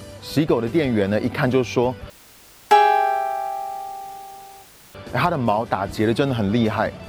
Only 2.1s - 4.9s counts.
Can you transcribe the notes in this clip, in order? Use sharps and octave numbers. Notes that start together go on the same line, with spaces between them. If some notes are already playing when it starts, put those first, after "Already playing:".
G4 G#4 E5 G5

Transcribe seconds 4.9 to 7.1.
它的毛打结的真的很厉害，